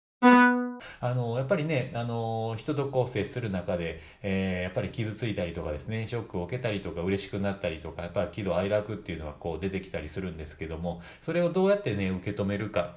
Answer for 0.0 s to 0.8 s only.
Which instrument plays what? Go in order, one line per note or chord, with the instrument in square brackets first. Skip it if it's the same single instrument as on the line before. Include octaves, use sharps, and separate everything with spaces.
[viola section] B3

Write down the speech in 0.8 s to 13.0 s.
あの、やっぱりね、あの、人とこう接する中で、えーやっぱり傷ついたりとかですね、ショックを受けたりとか嬉しくなったりとか、やっぱり喜怒哀楽っていうのはこう出てきたりするんですけども、それをどうやってね、受け止めるか。